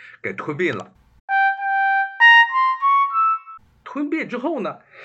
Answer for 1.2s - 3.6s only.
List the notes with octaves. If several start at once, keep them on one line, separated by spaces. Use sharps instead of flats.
G5
G5
A#5
C6
C#6
E6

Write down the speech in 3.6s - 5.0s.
吞并之后呢，